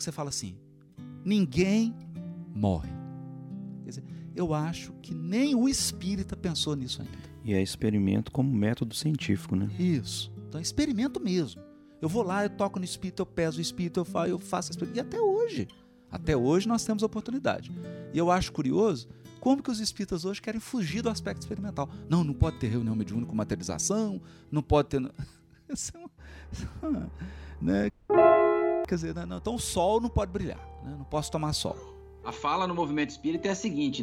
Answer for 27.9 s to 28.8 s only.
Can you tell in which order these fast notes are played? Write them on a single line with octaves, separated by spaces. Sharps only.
G#4 F4 E5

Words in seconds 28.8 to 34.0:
Quer dizer, não, então o sol não pode brilhar, né? não posso tomar sol. A fala no movimento espírita é a seguinte: